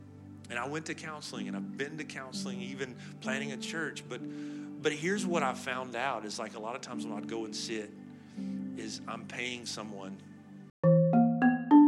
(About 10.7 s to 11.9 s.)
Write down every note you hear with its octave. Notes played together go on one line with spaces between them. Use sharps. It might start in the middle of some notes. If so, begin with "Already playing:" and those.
E3
A#3
B3
D4